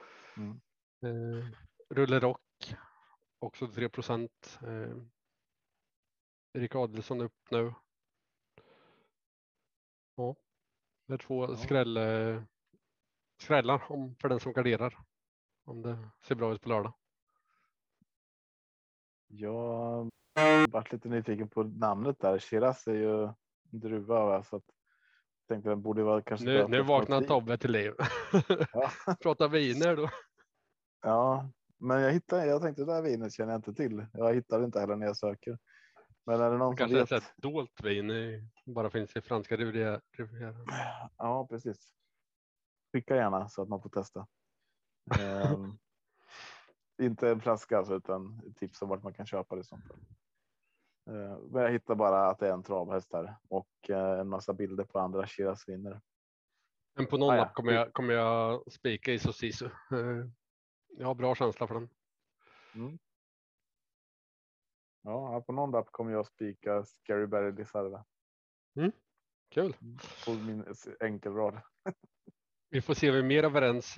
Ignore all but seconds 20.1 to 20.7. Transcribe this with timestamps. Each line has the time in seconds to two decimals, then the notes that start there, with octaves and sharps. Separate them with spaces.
20.37 D#3